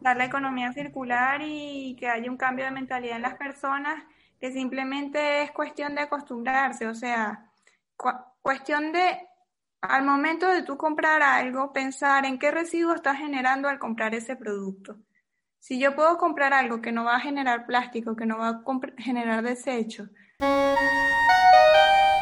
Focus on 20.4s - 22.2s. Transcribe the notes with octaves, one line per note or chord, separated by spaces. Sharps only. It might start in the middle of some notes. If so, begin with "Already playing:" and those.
C#4
A#5
F#5
D#5
G5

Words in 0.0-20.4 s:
la economía circular y que haya un cambio de mentalidad en las personas, que simplemente es cuestión de acostumbrarse, o sea, cuestión de al momento de tú comprar algo, pensar en qué residuo estás generando al comprar ese producto. Si yo puedo comprar algo que no va a generar plástico, que no va a generar desecho,